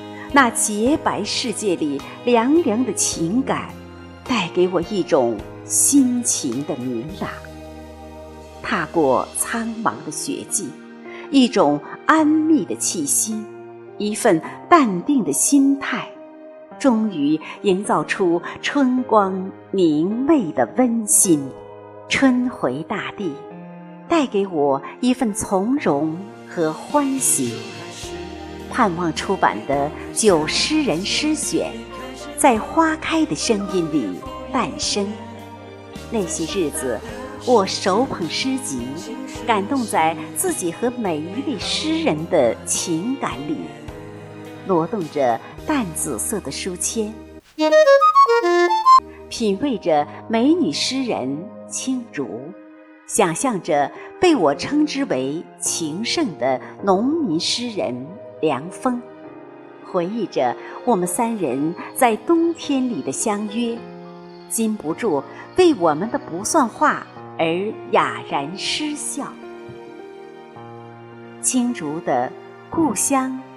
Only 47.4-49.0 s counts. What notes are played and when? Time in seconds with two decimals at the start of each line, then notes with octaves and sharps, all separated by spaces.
47.58 D#4
47.71 D#5
47.85 C#5
48.01 D#6
48.15 C#6
48.27 A#4
48.42 F4
48.69 A5
48.85 C6